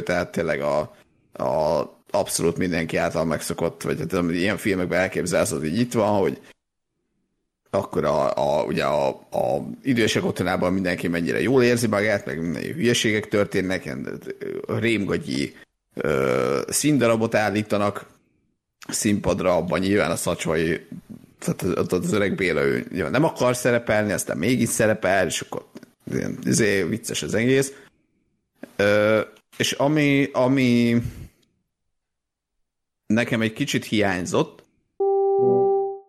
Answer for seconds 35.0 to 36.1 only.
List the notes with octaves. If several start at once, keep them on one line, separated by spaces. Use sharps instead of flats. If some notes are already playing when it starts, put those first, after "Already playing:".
Already playing: G4
B2 G3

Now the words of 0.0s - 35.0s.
tehát tényleg a, a abszolút mindenki által megszokott, vagy hát ilyen filmekben elképzelsz, így itt van, hogy akkor a, a, ugye a, a idősek otthonában mindenki mennyire jól érzi magát, meg minden hülyeségek történnek, rémgagyi ö, színdarabot állítanak színpadra, abban nyilván a szacsvai, tehát az, az öreg Béla ő nem akar szerepelni, aztán mégis szerepel, és akkor ezért vicces az egész. Ö, és ami, ami nekem egy kicsit hiányzott,